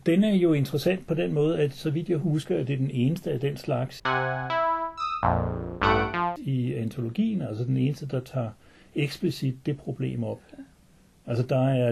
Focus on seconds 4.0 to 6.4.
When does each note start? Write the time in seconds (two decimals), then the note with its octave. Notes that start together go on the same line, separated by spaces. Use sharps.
4.05 C3 F#5 G#5
4.50 E4
4.98 D#6 E6
5.23 A#1 F2
5.81 A1 G2 A3 F#5 D7
6.14 F3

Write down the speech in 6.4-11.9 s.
i antologien, altså den eneste, der tager eksplicit det problem op. Altså der er